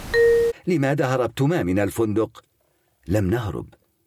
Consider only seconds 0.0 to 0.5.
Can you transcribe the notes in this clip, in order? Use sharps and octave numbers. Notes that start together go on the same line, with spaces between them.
A#4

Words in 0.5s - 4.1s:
لماذا هربتما من الفندق؟ لم نهرب.